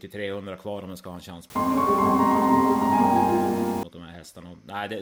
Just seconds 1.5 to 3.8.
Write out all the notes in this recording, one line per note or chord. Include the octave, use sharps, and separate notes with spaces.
F2 C6
C#4
C#6
G3
C6
F2
F2 A#5
F2 C6
A#5
C3
G3
G2 A#5
A#3 G#5
G5
F4 G#5
F4
A#3